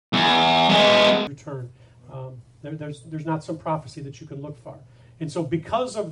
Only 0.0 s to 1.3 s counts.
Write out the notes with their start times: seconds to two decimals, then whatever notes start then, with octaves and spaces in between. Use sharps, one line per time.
0.13 E2
0.69 G#3 B3